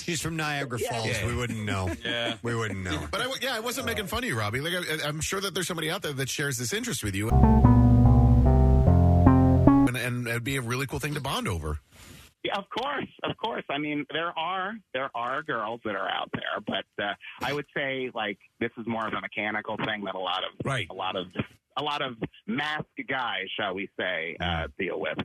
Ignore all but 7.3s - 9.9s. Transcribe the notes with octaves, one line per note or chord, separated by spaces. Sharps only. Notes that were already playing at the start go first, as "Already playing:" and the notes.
Already playing: C2 A#2
A3
A#2 B3
C2
C3
F2
C3 C4
C#4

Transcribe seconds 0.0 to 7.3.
She's from Niagara Yeah. Falls. Yeah. We wouldn't know. Yeah. we wouldn't know. But I, w- yeah, I wasn't making fun of you, Robbie. Like I, I'm sure that there's somebody out there that shares this interest with you,